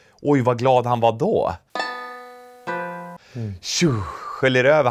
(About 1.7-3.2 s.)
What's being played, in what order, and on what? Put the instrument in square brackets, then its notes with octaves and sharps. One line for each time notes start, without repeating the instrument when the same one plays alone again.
[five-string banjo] B3 A5
[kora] F3 G4 B4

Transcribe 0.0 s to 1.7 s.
Oj, vad glad han var då!